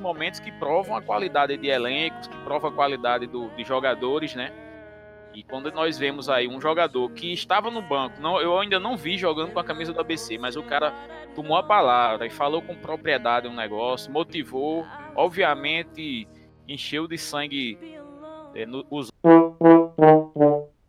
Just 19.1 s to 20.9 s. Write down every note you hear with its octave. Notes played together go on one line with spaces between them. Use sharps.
E3
E3
D#3
D3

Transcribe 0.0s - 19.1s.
momentos que provam a qualidade de elencos, que provam a qualidade do, de jogadores, né? E quando nós vemos aí um jogador que estava no banco, não, eu ainda não vi jogando com a camisa do ABC, mas o cara tomou a palavra e falou com propriedade um negócio, motivou, obviamente encheu de sangue é, no, os